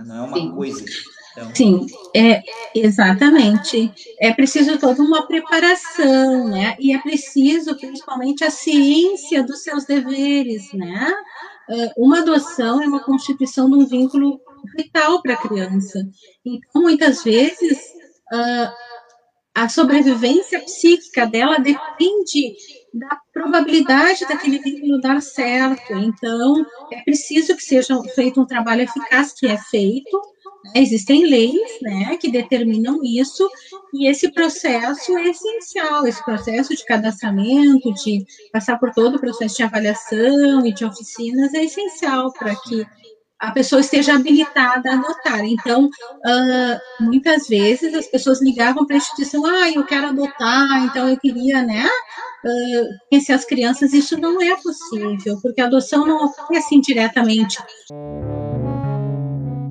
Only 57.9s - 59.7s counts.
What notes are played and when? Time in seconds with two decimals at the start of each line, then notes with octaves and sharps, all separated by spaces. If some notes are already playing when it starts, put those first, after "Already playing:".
Already playing: D3
58.03 D2
58.22 A2 D3
58.43 D2
58.52 B2
58.63 C#4
58.83 C#3 G#3
59.03 D3
59.22 D2
59.43 B3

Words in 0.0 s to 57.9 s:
não é uma Sim. coisa. Então... Sim, é, exatamente. É preciso toda uma preparação, né? E é preciso, principalmente, a ciência dos seus deveres, né? É, uma adoção é uma constituição de um vínculo vital para a criança. Então, muitas vezes, ah, a sobrevivência psíquica dela depende da probabilidade daquele vínculo dar certo. Então, é preciso que seja feito um trabalho eficaz, que é feito. Existem leis né, que determinam isso, e esse processo é essencial esse processo de cadastramento, de passar por todo o processo de avaliação e de oficinas, é essencial para que a pessoa esteja habilitada a adotar. Então, uh, muitas vezes as pessoas ligavam para a instituição, ah, eu quero adotar, então eu queria, né, uh, conhecer as crianças. Isso não é possível, porque a adoção não ocorre assim diretamente.